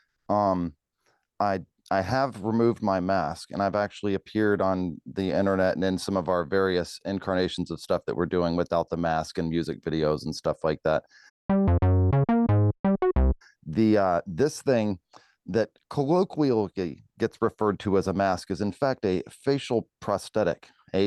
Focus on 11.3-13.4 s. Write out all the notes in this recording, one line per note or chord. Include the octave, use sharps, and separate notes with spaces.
G3
F2
F#2
C#3
A#3
G#2
G3
F#4
C2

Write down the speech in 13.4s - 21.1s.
The uh this thing that colloquially gets referred to as a mask is in fact a facial prosthetic, a